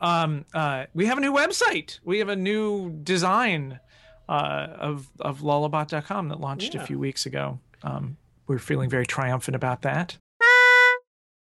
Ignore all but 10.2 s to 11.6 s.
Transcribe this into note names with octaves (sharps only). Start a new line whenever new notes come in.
A#4
B4